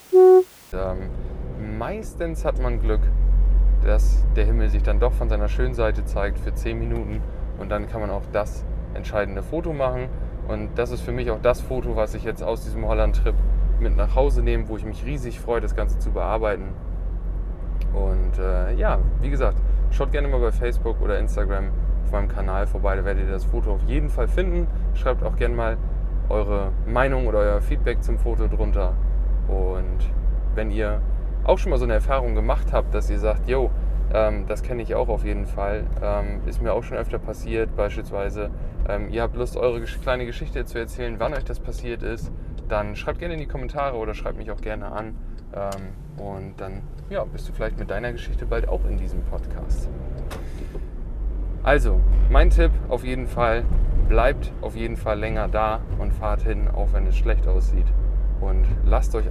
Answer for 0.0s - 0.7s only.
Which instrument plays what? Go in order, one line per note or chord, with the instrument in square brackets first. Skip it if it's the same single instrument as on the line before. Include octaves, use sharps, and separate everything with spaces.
[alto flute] F#4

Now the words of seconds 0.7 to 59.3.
ähm, meistens hat man Glück, dass der Himmel sich dann doch von seiner schönen Seite zeigt für 10 Minuten und dann kann man auch das entscheidende Foto machen. Und das ist für mich auch das Foto, was ich jetzt aus diesem Holland-Trip mit nach Hause nehme, wo ich mich riesig freue, das Ganze zu bearbeiten. Und äh, ja, wie gesagt, schaut gerne mal bei Facebook oder Instagram auf meinem Kanal vorbei, da werdet ihr das Foto auf jeden Fall finden. Schreibt auch gerne mal eure Meinung oder euer Feedback zum Foto drunter. Und wenn ihr auch schon mal so eine Erfahrung gemacht habt, dass ihr sagt, yo, ähm, das kenne ich auch auf jeden Fall, ähm, ist mir auch schon öfter passiert, beispielsweise, ähm, ihr habt Lust, eure kleine Geschichte zu erzählen, wann euch das passiert ist, dann schreibt gerne in die Kommentare oder schreibt mich auch gerne an. Ähm, und dann ja, bist du vielleicht mit deiner Geschichte bald auch in diesem Podcast. Also, mein Tipp auf jeden Fall, bleibt auf jeden Fall länger da und fahrt hin, auch wenn es schlecht aussieht. Und lasst euch